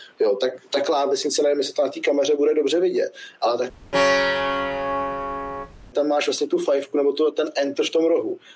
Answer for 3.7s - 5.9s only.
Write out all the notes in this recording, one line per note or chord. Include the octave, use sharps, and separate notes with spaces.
C#3 F#3 C#4